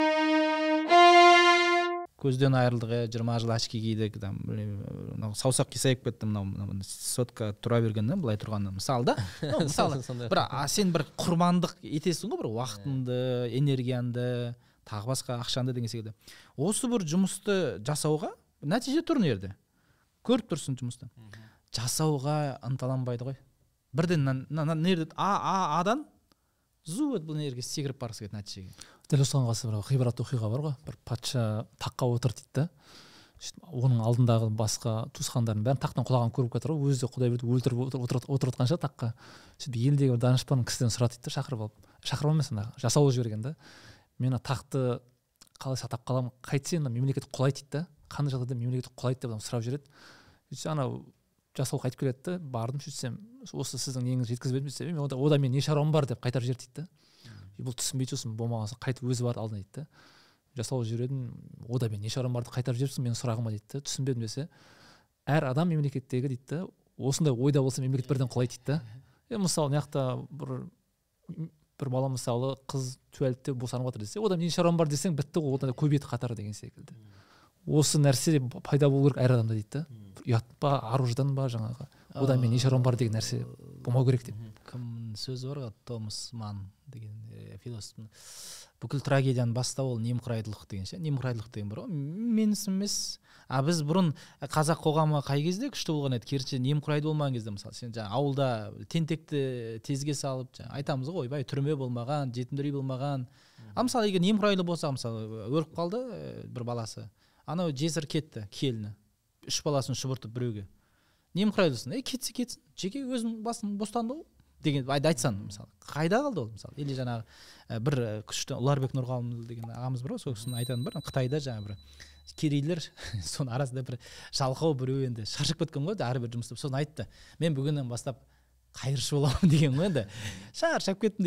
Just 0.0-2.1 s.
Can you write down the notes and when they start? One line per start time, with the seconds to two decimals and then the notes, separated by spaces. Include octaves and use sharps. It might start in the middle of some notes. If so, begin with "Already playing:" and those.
Already playing: D#4
0.89 F4